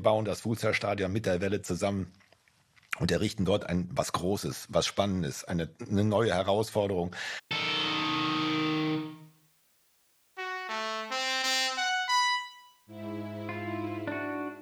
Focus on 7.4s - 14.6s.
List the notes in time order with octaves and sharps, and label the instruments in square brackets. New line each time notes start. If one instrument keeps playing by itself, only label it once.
[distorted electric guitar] D#3 A4
[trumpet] F#4
A3
C4
C4
F#5
B5
[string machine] G#2 E4
[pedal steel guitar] F4
D4 F#4